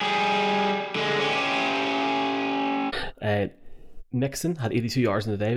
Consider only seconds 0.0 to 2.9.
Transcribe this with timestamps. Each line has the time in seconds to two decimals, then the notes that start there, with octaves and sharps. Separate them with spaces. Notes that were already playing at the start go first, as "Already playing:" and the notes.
0.01 G3 G#4
0.95 D3 G#3
1.20 C#4 G4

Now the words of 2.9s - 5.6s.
uh, Mixon had 82 yards in the day.